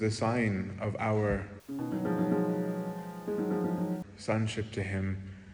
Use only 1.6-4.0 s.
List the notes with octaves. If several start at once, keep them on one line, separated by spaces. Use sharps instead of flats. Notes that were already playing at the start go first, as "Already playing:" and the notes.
C#3
B2 D#3
D#3 F#3
F3 G#3
D#3 F#3
F3 G#3
G#3
D#3 F#3
F3 G#3
F3 G#3
D#3 F#3